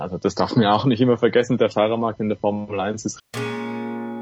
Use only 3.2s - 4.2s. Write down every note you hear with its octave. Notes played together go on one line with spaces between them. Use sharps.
A#2 G#3 C#4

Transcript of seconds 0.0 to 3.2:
Also das darf man auch nicht immer vergessen, der Fahrermarkt in der Formel 1 ist